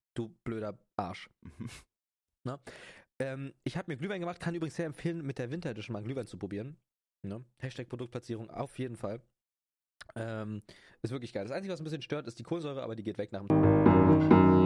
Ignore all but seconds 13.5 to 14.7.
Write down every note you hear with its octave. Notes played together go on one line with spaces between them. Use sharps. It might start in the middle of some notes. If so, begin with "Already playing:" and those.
Already playing: G#1 D#3 G3
G#1
F#2
D#3
F#2